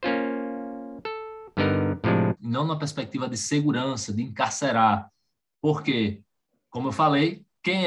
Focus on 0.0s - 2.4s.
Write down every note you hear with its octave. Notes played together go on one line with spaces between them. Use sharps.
A#3 C#4 F4 C5
A4
G2 D3 B3 D#4 A#4
A2 C3 F3 G#3 D4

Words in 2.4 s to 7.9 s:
E não numa perspectiva de segurança, de encarcerar. Porque, como eu falei, quem